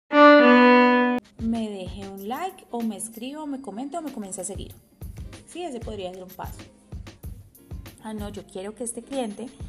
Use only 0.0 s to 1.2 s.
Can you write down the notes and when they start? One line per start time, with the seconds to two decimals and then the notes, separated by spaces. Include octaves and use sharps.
0.12 D4
0.41 B3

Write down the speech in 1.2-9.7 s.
me deje un like o me escriba o me comente o me comience a seguir. Sí, ese podría ser un paso. Ah, no, yo quiero que este cliente